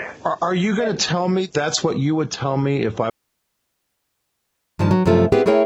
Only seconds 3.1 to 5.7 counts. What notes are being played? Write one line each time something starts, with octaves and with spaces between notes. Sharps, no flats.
G2 D#3 F3 A#3 A5
F#3
F#2 C3 F3 A3 F4
B3 C4 E4 G4 G#4 B4
A3 E4 G#4 A#4 C#5 G5